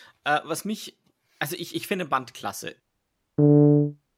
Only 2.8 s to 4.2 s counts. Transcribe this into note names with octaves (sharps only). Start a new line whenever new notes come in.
D3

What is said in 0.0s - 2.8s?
Äh, was mich, also ich, ich finde Band klasse.